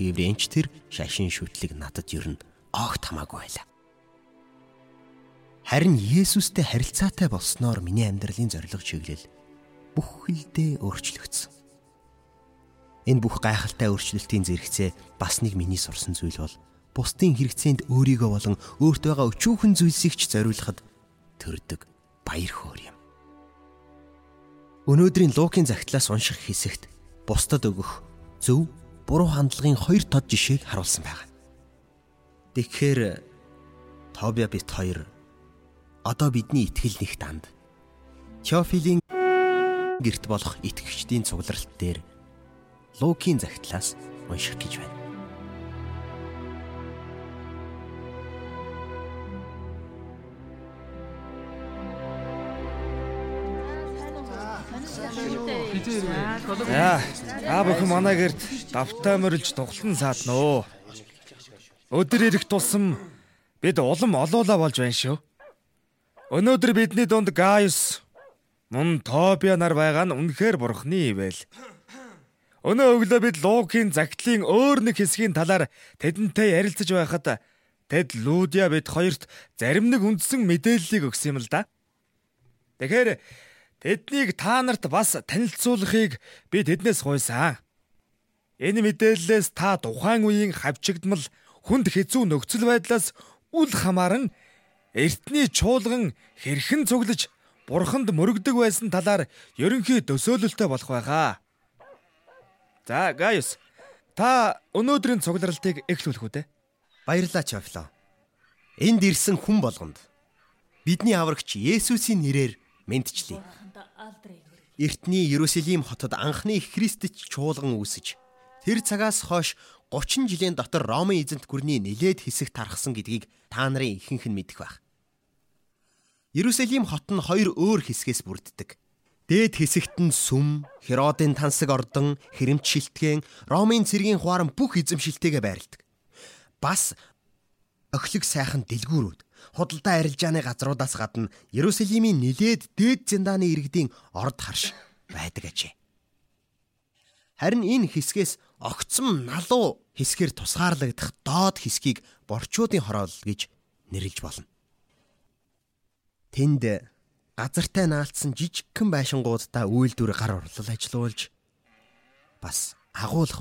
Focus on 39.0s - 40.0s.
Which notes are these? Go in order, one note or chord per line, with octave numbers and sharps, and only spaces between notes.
F#4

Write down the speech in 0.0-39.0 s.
еврейнч тэр шашин шүтлэг надад ер нь огт хамаагүй байлаа. Харин Есүстэй харилцаатай болсноор миний амьдралын зорилго чиглэл бүх хэлдээ өөрчлөгдсөн. Энэ бүх гайхалтай өөрчлөлтийн зэрэгцээ бас нэг миний сурсан зүйл бол бусдын хэрэгцээнд өөрийгөө болон өөртөө байгаа өчүүхэн зүйлсийг ч зориулахад төрдөг баяр хөөр юм. Өнөөдрийн Лукийн загтлаас унших хэсэгт бусдад өгөх зөв буруу хандлагын хоёр тод жишээг харуулсан байна. Тэгэхээр Тобиа бит хоёр одоо бидний итгэл нэг данд Теофилийн